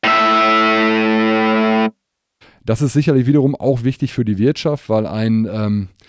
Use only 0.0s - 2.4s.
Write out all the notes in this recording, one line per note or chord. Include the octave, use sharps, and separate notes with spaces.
A2 E5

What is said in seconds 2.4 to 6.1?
das ist sicherlich wiederum auch wichtig für die Wirtschaft, weil ein ähm,